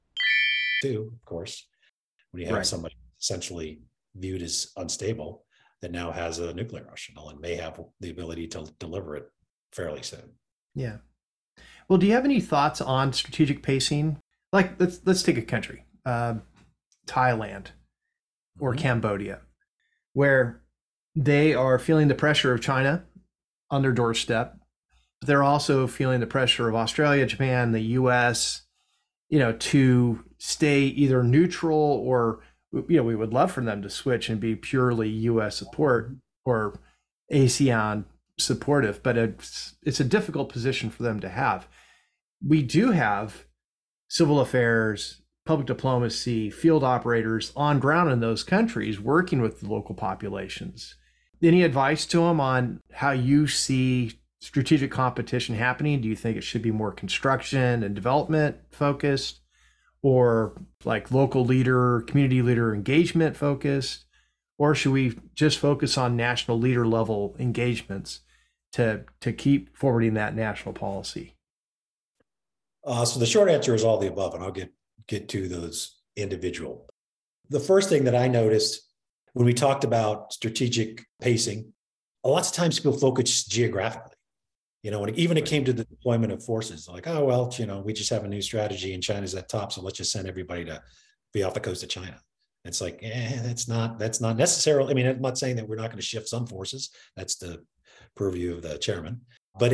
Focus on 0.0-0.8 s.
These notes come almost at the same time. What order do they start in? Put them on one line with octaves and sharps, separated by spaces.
G7 B6 A6 D7 C#7